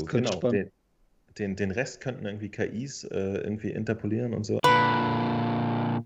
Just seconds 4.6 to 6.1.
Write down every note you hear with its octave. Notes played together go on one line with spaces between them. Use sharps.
A#2 D3 B4